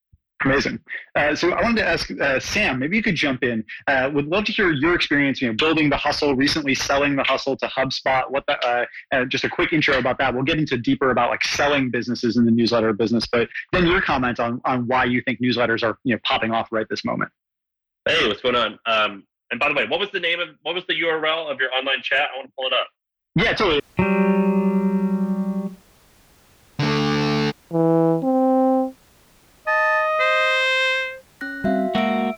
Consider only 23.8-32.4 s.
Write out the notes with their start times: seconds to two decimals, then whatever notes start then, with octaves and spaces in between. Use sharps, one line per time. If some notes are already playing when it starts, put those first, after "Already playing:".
23.99 F#3 G3
26.79 D3 A3
27.73 E3
28.24 C4
29.67 D#5 A5
30.20 C5
31.41 C#4 F#6 A#6
31.64 G3 C4 F#4 E5 F5
31.95 G#3 A#3 F#4 E5 E6 D7